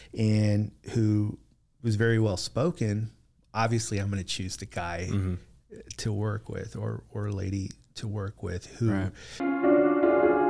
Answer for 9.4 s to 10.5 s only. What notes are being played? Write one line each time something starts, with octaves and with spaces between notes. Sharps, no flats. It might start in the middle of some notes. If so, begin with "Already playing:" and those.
Already playing: C#4 F4
D4 F#4
F4 G#4
F4 G#4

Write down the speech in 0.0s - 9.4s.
and who was very well spoken obviously i'm going to choose the guy mm-hmm. to work with or or lady to work with who right.